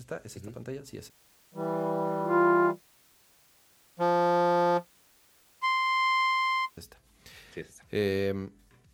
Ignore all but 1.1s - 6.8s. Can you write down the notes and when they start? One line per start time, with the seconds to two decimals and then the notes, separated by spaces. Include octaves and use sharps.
1.54 E3 G3
2.23 F4
3.99 F3
5.63 C6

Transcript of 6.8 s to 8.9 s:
esta. Sí. Eh,